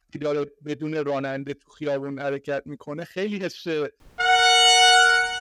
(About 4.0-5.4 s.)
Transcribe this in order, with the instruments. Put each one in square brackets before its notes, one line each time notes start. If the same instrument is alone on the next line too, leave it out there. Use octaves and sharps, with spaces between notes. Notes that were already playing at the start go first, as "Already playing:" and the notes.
[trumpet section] A#4 F#5